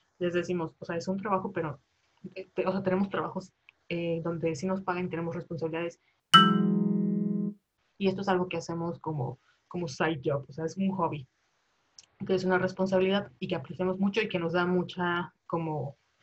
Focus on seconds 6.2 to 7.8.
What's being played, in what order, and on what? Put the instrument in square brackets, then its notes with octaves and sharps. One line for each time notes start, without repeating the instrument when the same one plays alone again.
[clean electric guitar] E3 F#3 G#3 [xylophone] E6 G6 F#7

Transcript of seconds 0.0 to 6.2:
les decimos, o sea, es un trabajo, pero, eh, o sea, tenemos trabajos eh, donde sí nos pagan, tenemos responsabilidades,